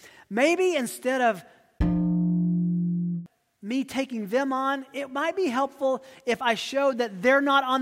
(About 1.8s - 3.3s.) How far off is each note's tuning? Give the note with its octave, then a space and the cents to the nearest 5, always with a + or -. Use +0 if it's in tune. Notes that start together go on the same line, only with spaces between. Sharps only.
F3 +0 D4 +45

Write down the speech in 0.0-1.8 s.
maybe instead of